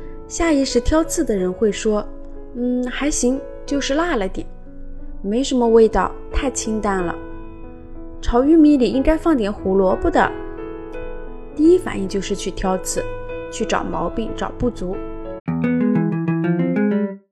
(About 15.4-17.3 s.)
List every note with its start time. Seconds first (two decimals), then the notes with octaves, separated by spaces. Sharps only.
15.48 E2
15.64 B3
15.81 G#3
15.95 E3
16.12 E3
16.28 E3
16.44 F3
16.59 C4
16.76 G#3
16.91 G3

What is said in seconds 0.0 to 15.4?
下意识挑刺的人会说：“嗯，还行，就是辣了点，没什么味道，太清淡了。炒玉米里应该放点胡萝卜的。”第一反应就是去挑刺，去找毛病，找不足。